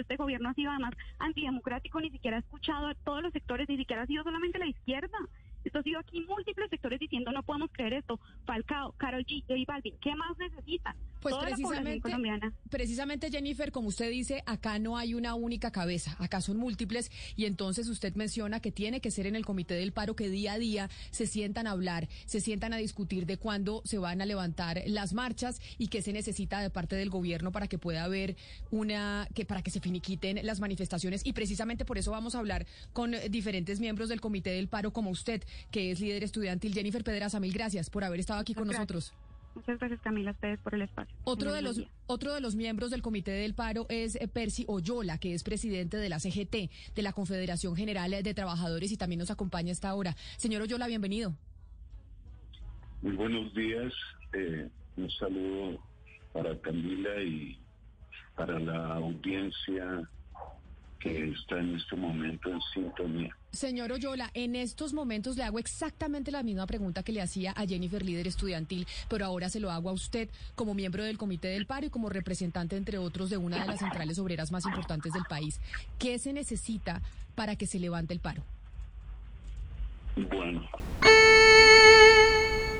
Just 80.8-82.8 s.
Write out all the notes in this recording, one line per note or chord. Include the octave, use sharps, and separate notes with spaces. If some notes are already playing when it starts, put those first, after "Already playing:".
A4 C#7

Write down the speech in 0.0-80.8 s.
este gobierno ha sido además antidemocrático, ni siquiera ha escuchado a todos los sectores, ni siquiera ha sido solamente la izquierda. Esto ha sido aquí múltiples sectores diciendo no podemos creer esto. Falcao, Carol G, J Balvin, ¿qué más necesitan? Pues precisamente, precisamente, Jennifer, como usted dice, acá no hay una única cabeza, acá son múltiples y entonces usted menciona que tiene que ser en el comité del paro que día a día se sientan a hablar, se sientan a discutir de cuándo se van a levantar las marchas y qué se necesita de parte del gobierno para que pueda haber una, que para que se finiquiten las manifestaciones y precisamente por eso vamos a hablar con diferentes miembros del comité del paro como usted, que es líder estudiantil. Jennifer Pedraza, mil gracias por haber estado aquí con nosotros. Muchas gracias, Camila, a ustedes por el espacio. Otro de, los, otro de los miembros del Comité del Paro es eh, Percy Oyola, que es presidente de la CGT, de la Confederación General de Trabajadores, y también nos acompaña esta hora. Señor Oyola, bienvenido. Muy buenos días. Eh, un saludo para Camila y para la audiencia que está en este momento en sintonía. Señor Oyola, en estos momentos le hago exactamente la misma pregunta que le hacía a Jennifer, líder estudiantil, pero ahora se lo hago a usted como miembro del Comité del Paro y como representante, entre otros, de una de las centrales obreras más importantes del país. ¿Qué se necesita para que se levante el paro? Bueno,